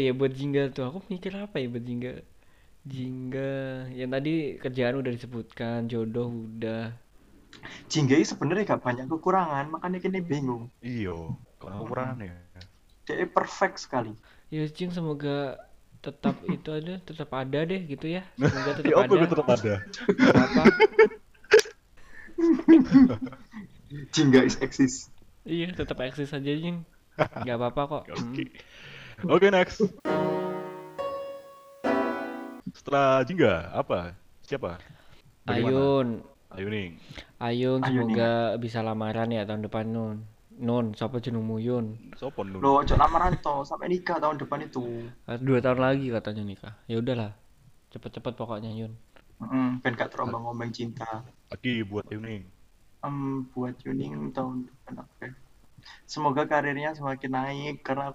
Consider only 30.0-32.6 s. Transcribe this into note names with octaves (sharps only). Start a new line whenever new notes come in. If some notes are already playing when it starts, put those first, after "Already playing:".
D#3 F#3 D#4
C#5
B3 C#4 E4 G4 B4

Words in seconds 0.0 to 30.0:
ya buat Jingga tuh? Aku mikir apa ya buat Jingga? Jingga, yang tadi kerjaan udah disebutkan, jodoh udah. Jingga ini sebenarnya gak banyak kekurangan, makanya kini bingung. Iyo, kekurangan ya. Dia perfect sekali. Ya Jing semoga tetap itu ada, tetap ada deh gitu ya. Semoga tetap Ya apa ada. tetap ada. Apa? Jingga is exist. Iya, tetap eksis aja Jing. Gak apa-apa kok. Oke. Hmm. Oke next.